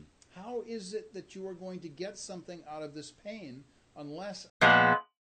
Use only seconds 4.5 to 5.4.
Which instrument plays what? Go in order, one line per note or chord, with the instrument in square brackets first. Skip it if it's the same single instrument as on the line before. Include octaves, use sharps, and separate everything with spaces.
[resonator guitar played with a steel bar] A#2 F3 G#3 B3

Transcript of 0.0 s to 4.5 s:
How is it that you are going to get something out of this pain unless